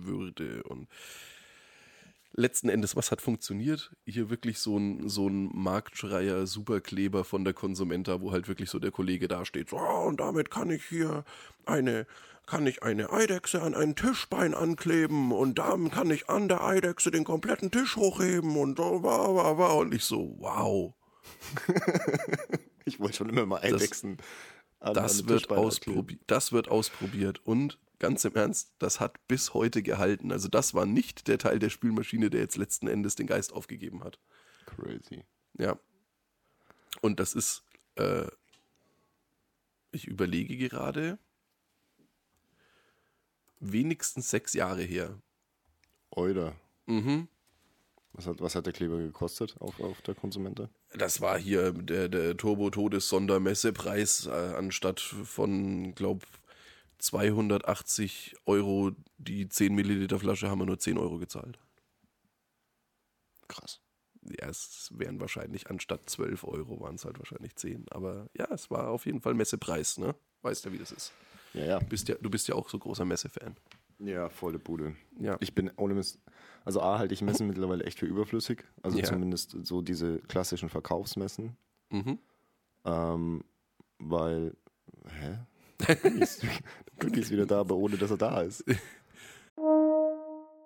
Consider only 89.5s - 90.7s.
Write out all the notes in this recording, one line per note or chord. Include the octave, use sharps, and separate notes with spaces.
D#4